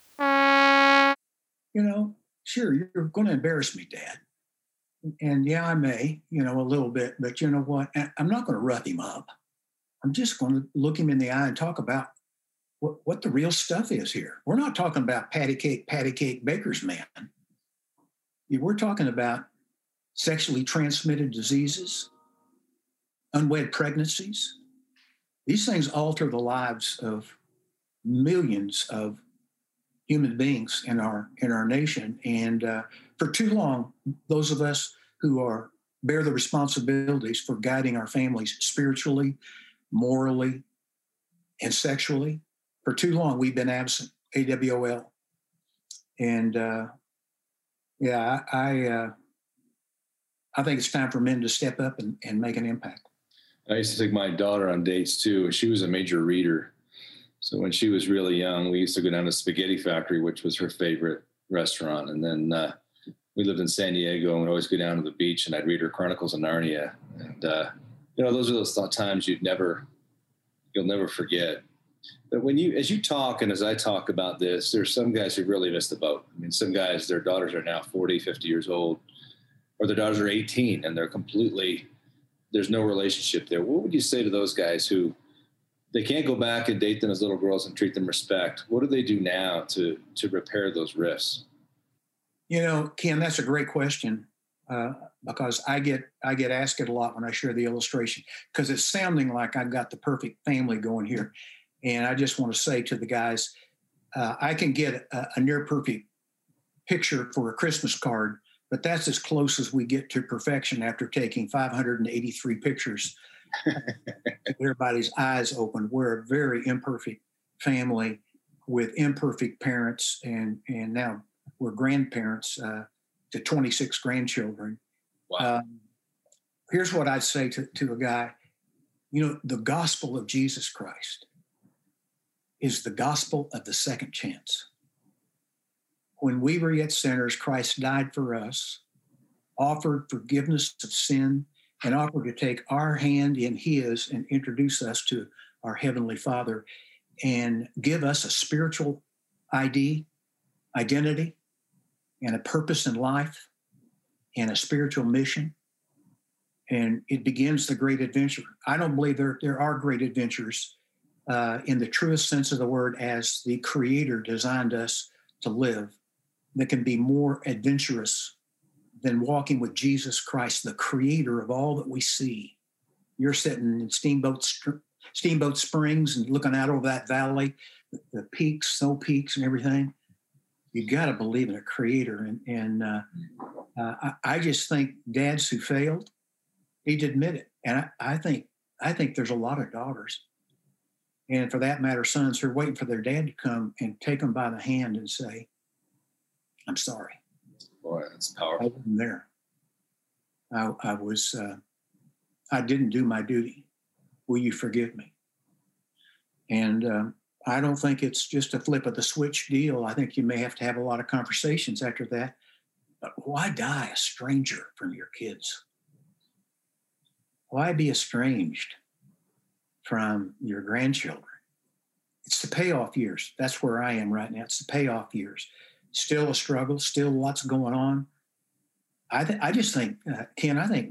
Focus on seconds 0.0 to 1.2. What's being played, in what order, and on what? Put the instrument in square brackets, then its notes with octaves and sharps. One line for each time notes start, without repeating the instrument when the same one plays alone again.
[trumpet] C#4